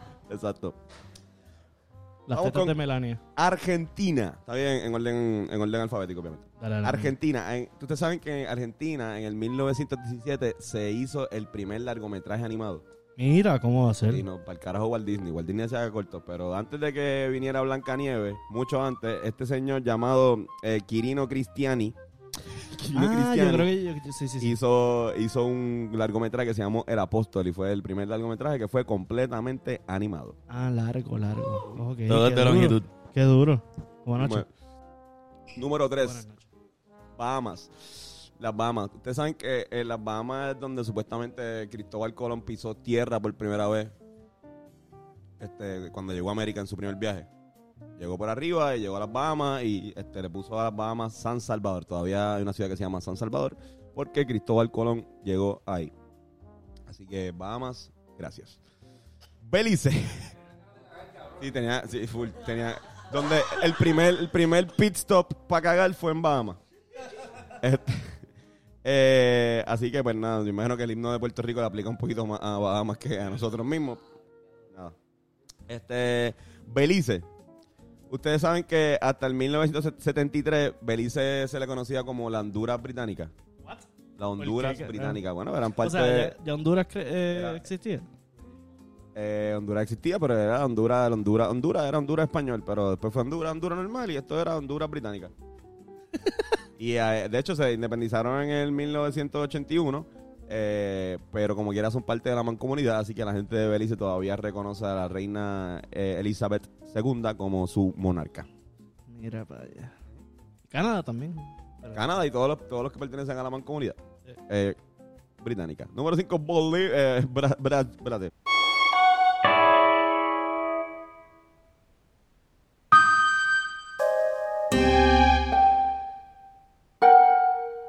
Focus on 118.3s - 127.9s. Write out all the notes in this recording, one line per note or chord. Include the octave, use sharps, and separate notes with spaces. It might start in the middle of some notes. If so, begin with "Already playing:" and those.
C#6
F#5
E4 G#4 C#5 D5
D#6 G6
C5 D5 D#5 G#5
C#2 B3 C4 G4 G5 G#5 D6
G5
A#4 F#5 G5